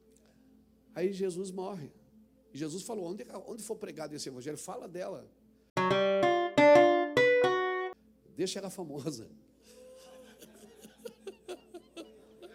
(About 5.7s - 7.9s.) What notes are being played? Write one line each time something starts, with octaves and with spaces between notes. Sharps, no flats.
F#3
G3
F4
D4
F4
B4
F#4